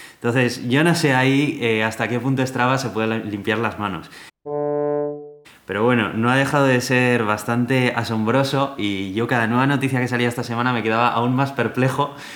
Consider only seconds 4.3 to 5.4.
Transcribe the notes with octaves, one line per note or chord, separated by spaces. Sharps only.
D3